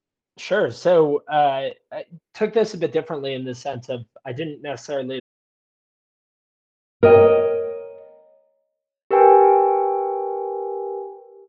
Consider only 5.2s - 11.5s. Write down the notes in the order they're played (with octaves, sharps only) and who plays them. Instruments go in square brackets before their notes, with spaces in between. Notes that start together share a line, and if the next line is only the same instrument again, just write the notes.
[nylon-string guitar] A#4 C#5 D#5 G5
[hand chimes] G4 A#4 B4 G5 G#5